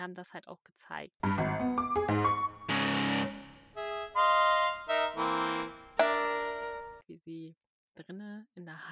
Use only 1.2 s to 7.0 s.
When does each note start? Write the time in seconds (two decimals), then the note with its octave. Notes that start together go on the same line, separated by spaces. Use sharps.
1.23 G2
1.38 G#1
1.60 B3
1.78 D6
1.96 G#4
2.08 G#2
2.24 C#6
2.69 G#2 C#3
3.76 G#4 E5
4.16 D#5 F5 C6
4.89 D#4 A#4 E5
5.16 E3 A#3 C4
5.99 D4 A#4 E5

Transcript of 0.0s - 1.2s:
haben das halt auch gezeigt,